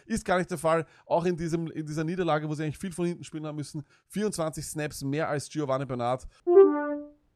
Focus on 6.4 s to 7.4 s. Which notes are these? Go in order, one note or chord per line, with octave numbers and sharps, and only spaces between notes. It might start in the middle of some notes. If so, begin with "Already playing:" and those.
F4
G4
D4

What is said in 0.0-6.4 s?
Ist gar nicht der Fall. Auch in diesem, in dieser Niederlage, wo sie eigentlich viel von hinten spielen haben müssen. 24 Snaps mehr als Giovanni Bernard.